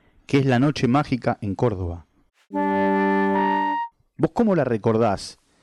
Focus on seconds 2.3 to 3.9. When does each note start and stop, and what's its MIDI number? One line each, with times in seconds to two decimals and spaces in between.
2.53 3.74 55
2.53 3.72 62
3.35 3.84 82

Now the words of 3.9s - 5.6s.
¿Vos cómo la recordás?